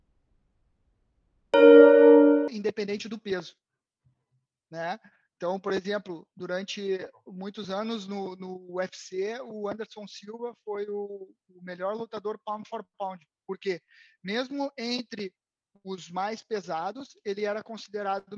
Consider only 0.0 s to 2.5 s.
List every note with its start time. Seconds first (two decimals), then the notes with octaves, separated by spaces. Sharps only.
1.54 D4 A#4 C#5